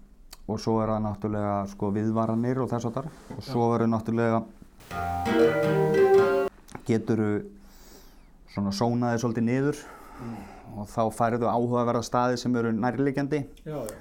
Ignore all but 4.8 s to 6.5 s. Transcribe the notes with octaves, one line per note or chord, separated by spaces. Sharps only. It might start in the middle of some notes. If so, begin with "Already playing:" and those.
F2
A#3 E4 F#4
D#3 B4 D5
D#3 G3
C4 G4
F3 C#4